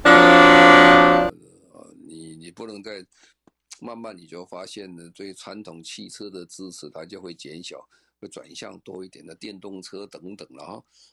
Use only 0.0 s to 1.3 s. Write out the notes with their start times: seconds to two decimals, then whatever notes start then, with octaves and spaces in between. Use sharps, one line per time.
0.06 F3 F#3 A#3 C4 D4